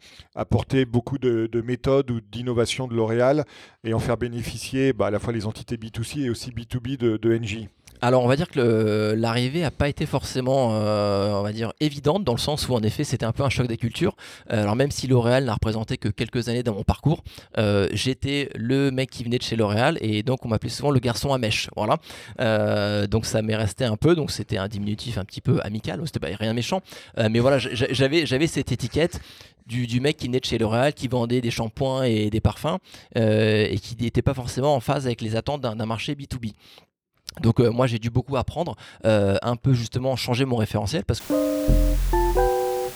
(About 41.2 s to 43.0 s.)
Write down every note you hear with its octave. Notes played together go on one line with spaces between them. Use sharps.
D4 C5 D#5
F1
F4 A5
F#4 B4 G5